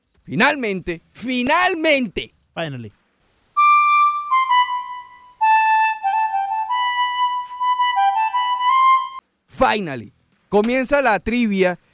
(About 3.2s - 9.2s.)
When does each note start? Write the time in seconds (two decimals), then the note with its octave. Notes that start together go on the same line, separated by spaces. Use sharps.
3.57 D6
4.31 C6
4.49 B5
5.41 A5
6.04 G5
6.13 A5
6.33 G5
6.50 A5
6.69 B5
7.60 B5
7.78 B5
7.96 G5
8.15 A5
8.33 B5
8.58 B5
8.69 C6